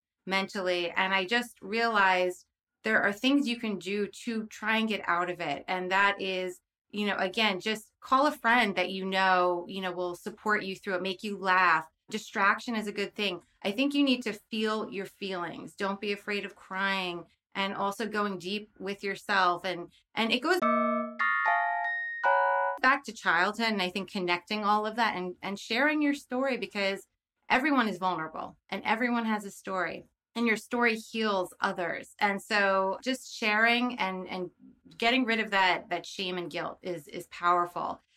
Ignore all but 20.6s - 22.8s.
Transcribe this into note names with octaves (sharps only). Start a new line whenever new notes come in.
A#3 D#5 D6 E6 C#7
C#6 D#6 F6 A6 A#6 C7
F5 G#5 A5 A#6
A#6
C#5 F#5 G#5 A#5 B5 F#6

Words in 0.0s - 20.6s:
mentally. And I just realized there are things you can do to try and get out of it. And that is, you know, again, just call a friend that you know, you know, will support you through it, make you laugh. Distraction is a good thing. I think you need to feel your feelings. Don't be afraid of crying and also going deep with yourself and and it goes